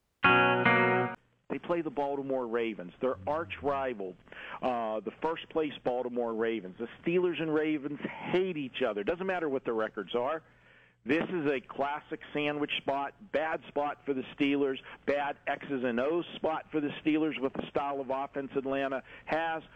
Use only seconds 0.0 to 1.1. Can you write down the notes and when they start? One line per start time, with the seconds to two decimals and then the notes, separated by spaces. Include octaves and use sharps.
0.24 B2 F#3 C#4
0.65 B2 F#3 A#3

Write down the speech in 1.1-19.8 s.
They play the Baltimore Ravens. Their arch rival, uh, the first place Baltimore Ravens. The Steelers and Ravens hate each other. Doesn't matter what their records are. This is a classic sandwich spot, bad spot for the Steelers, bad X's and O's spot for the Steelers with the style of offense Atlanta has.